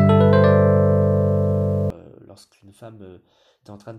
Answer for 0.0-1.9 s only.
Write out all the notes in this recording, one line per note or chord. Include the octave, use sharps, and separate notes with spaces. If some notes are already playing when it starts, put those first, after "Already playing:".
Already playing: G2 D3 G3 E5
A4
B4
C5
D5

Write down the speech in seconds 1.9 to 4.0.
euh, lorsqu'une femme euh, était en train de